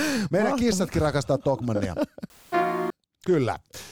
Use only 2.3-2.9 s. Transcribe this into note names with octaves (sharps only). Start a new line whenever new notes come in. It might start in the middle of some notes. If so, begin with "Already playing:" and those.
F3 A#3 D#4 F4 F#4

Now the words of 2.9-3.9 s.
Kyllä.